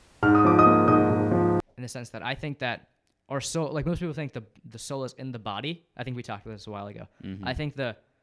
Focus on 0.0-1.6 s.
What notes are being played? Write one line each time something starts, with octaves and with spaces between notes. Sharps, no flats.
G#2 F6
D#6
F3 D6
D#5 D#6
A#3
G#2 D#5 D#6
G#2
F3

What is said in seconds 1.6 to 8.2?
In the sense that I think that our soul, like most people think the the soul is in the body. I think we talked about this a while ago. Mm-hmm. I think the